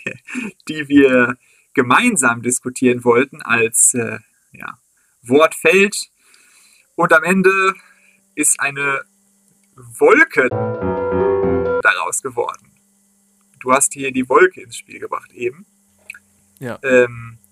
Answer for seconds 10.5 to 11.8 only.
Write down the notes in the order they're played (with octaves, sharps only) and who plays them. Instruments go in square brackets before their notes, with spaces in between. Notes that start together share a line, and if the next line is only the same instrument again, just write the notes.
[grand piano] A2 [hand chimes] B4
[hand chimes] B4
[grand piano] F#2
[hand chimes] B4
[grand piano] F#2
[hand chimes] G4
[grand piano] F2 [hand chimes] B4
[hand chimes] B4